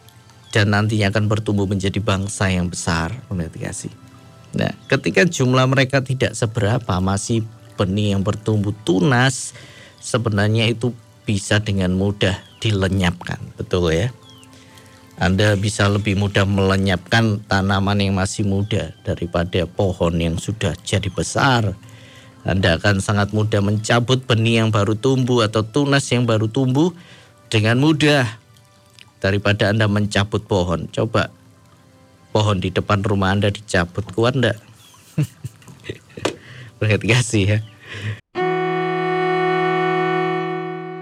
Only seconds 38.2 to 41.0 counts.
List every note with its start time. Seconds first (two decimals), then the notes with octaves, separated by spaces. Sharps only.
38.35 E3 F#4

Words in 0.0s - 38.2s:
dan nantinya akan bertumbuh menjadi bangsa yang besar kasih. Nah, ketika jumlah mereka tidak seberapa, masih benih yang bertumbuh tunas, sebenarnya itu bisa dengan mudah dilenyapkan, betul ya? Anda bisa lebih mudah melenyapkan tanaman yang masih muda daripada pohon yang sudah jadi besar. Anda akan sangat mudah mencabut benih yang baru tumbuh atau tunas yang baru tumbuh dengan mudah daripada Anda mencabut pohon. Coba pohon di depan rumah Anda dicabut, kuat enggak? Berhati kasih ya.